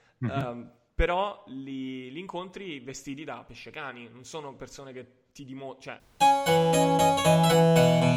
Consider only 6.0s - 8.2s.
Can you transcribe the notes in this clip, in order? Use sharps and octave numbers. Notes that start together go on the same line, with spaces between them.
C#4 G#5
E3 F#5
C#4 D#5
C#4 D#5
C#5
E3 D#5
E5
E3 F#5
B2 F#5
B2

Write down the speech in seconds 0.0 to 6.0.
mm-hmm. uh, però li, li, incontri vestiti da pesce cani, non sono persone che ti dimostrano,